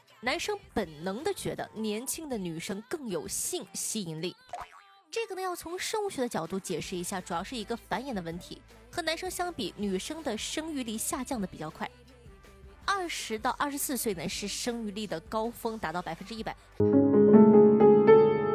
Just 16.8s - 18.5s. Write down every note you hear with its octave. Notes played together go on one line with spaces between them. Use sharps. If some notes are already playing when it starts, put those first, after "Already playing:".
Already playing: G#2 G#3
C#4
G#3
G#3
A3
G#4
G#4
A4